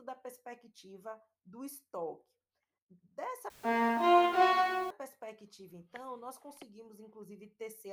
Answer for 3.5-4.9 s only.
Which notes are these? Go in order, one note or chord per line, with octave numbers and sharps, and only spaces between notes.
A#3
F4
F#4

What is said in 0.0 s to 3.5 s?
da perspectiva do estoque. Dessa